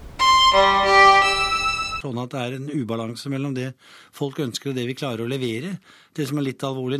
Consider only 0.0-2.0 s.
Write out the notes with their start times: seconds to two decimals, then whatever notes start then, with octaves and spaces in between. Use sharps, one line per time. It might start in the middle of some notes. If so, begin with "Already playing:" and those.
0.19 C6
0.54 G3
0.84 G4
1.23 E6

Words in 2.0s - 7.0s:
sånn at det er en ubalanse mellom det folk ønsker og det vi klarer å levere. Det som er litt alvorlig